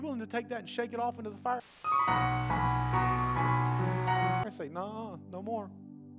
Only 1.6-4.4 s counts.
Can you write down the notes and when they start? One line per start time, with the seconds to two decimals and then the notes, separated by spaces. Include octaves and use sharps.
1.84 D#6
1.92 C#6
1.99 B5
2.08 B1 F#5 A#5
2.50 B1 G#5 B5
2.93 B2 A#5 C#6
3.36 B1 G#5 B5
3.79 F#3
4.07 F#5 A#5
4.22 F#3